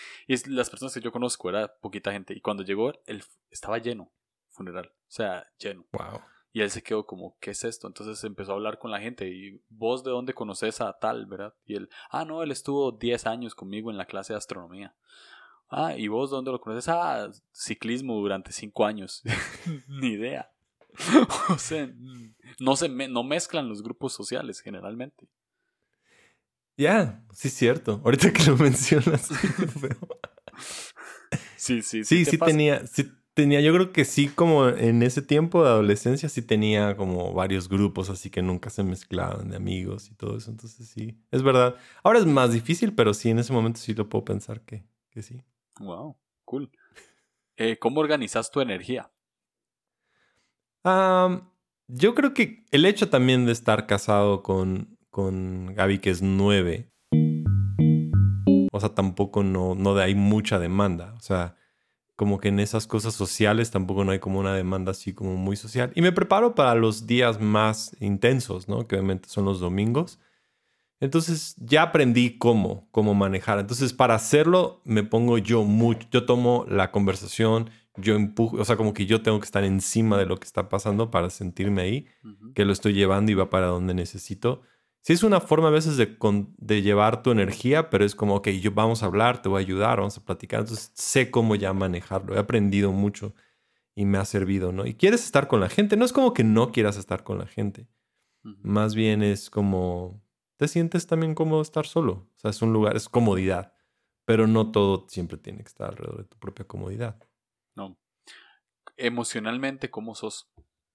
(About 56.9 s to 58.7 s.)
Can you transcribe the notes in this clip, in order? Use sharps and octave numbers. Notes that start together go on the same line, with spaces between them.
D#3 A#3
G2
D#3 A#3
G2
G3 C#4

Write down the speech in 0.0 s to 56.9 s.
Y es, las personas que yo conozco era poquita gente. Y cuando llegó, él estaba lleno, funeral, o sea, lleno. Wow. Y él se quedó como, ¿qué es esto? Entonces empezó a hablar con la gente y vos de dónde conoces a tal, ¿verdad? Y él, ah, no, él estuvo 10 años conmigo en la clase de astronomía. Ah, ¿y vos dónde lo conoces? Ah, ciclismo durante 5 años. Ni idea. o sea, no, se no mezclan los grupos sociales generalmente. Ya, sí es cierto. Ahorita que lo mencionas. sí, sí, sí. Sí, sí tenía, tenía, yo creo que sí, como en ese tiempo de adolescencia, sí tenía como varios grupos, así que nunca se mezclaban de amigos y todo eso. Entonces sí, es verdad. Ahora es más difícil, pero sí, en ese momento sí lo puedo pensar que, que sí. Wow, cool. Eh, ¿Cómo organizas tu energía? Yo creo que el hecho también de estar casado con, con Gaby, que es nueve,